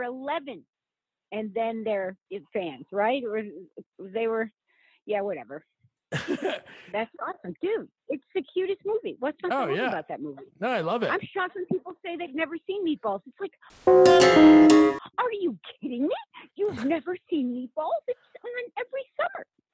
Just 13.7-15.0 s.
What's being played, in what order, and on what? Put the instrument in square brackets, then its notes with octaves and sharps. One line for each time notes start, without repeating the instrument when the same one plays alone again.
[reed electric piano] F#4 C5
[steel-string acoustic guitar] F4
E3 F3 G#4
[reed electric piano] D#4
[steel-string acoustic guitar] C#3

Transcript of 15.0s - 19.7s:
are you kidding me? You've never seen Meatballs? It's on every summer.